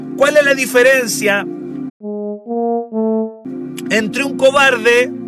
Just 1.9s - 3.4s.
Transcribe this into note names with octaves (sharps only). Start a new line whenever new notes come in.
G#3
A#3
A3